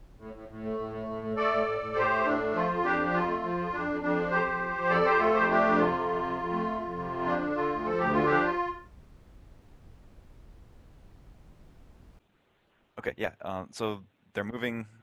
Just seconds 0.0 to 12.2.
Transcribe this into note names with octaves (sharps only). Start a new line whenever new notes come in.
A2
A2
A2
A3
A2
A3
A2
A3
A3 A4 D5
A2
A2
A2
A2 G4 C5
A3
A2 D4
A3
F3 F4
F2
F2 D4 G4
F3
F2 F4
A3
F3
F2
F2 D4
F2
F2 D4
F3
F2 G4 C5
F2
F3
F3
F2 A4 D5
F2 G4 C5
A3 F4 A4
F2 G4 C5
A3 D4 G4
F2
C3 F4
F2
C3
F2
F2
A3
F2
F2
C3
F2
F3 D4
D3
D3 F4
D2
F3 A4
D2 G4
D3 F4
F3 D4 G4
F4